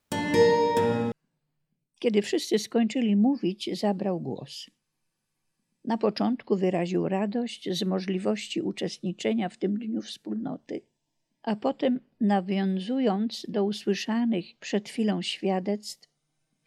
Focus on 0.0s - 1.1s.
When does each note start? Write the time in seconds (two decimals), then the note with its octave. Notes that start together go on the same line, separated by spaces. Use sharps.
0.12 D4
0.34 A#4
0.77 A#2